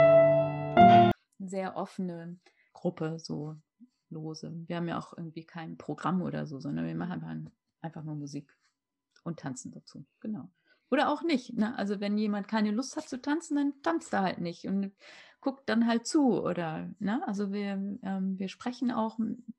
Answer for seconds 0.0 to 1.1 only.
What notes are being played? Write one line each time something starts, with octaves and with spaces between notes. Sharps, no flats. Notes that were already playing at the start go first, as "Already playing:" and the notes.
Already playing: D3 E5
A#2 G3 F5